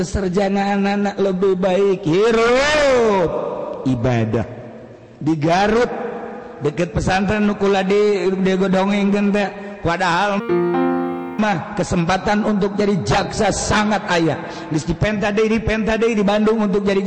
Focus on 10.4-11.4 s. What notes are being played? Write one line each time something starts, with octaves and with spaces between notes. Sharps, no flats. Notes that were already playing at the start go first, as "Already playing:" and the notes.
Already playing: A#3
F3
C4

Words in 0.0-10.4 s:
keserjanaan anak lebih baik. Hirup. Ibadah. Di Garut deket pesantren nukula di, di godongeng genta padahal